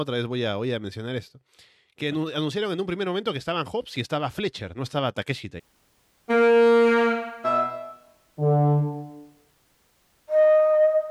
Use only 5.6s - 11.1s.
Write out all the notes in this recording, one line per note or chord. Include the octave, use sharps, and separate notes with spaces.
A#3
B2 E5
D3
D#5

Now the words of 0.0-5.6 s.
Otra vez voy a, voy a mencionar esto. Que anunciaron en un primer momento que estaban Hobbs y estaba Fletcher, no estaba Takeshita,